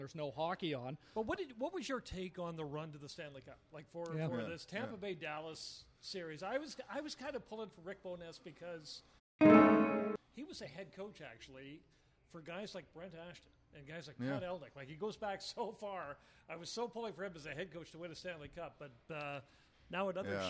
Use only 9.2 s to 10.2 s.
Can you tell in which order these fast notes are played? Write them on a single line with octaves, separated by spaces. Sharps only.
D#4 G#3 A3 C#4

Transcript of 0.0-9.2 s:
there's no hockey on. But what did what was your take on the run to the Stanley Cup? Like for, Yeah. for Yeah, this Tampa yeah. Bay Dallas series, I was I was kind of pulling for Rick Bowness because